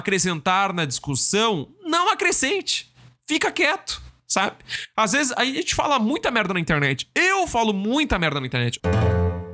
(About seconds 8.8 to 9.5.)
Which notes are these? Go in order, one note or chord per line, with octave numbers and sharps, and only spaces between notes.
F2
A2
F2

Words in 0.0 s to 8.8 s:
acrescentar na discussão, não acrescente. Fica quieto sabe? Às vezes a gente fala muita merda na internet. Eu falo muita merda na internet.